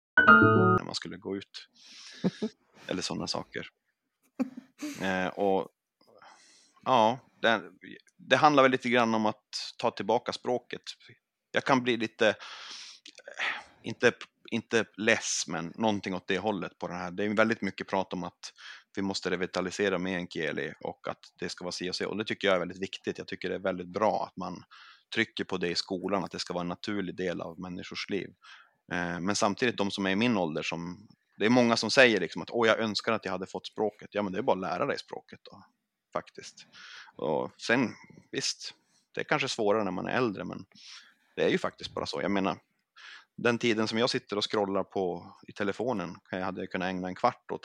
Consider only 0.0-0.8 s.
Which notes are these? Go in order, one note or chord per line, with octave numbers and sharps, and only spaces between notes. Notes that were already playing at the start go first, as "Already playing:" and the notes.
F#6
A3 D#6 F6
A2
F#3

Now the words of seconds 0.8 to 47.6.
när man skulle gå ut. Eller sådana saker. Eh, och ja, det, det handlar väl lite grann om att ta tillbaka språket. Jag kan bli lite, inte, inte less, men någonting åt det hållet på det här. Det är väldigt mycket prat om att vi måste revitalisera meänkieli och att det ska vara si och så. Och det tycker jag är väldigt viktigt. Jag tycker det är väldigt bra att man trycker på det i skolan, att det ska vara en naturlig del av människors liv. Eh, men samtidigt, de som är i min ålder, som, det är många som säger liksom att Åh, jag önskar att jag hade fått språket. Ja, men det är bara att lära dig språket då, faktiskt. Och sen, visst, det är kanske svårare när man är äldre, men det är ju faktiskt bara så. Jag menar, den tiden som jag sitter och scrollar på i telefonen jag hade jag kunnat ägna en kvart åt